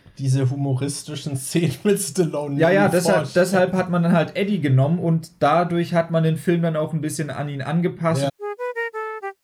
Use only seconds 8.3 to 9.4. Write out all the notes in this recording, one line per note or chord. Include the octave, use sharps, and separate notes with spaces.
G#4
B4
A#4
A4
G4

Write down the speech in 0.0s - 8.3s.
diese humoristischen Szenen mit Stallone. Ja, ja, deshalb, deshalb hat man dann halt Eddie genommen und dadurch hat man den Film dann auch ein bisschen an ihn angepasst ja.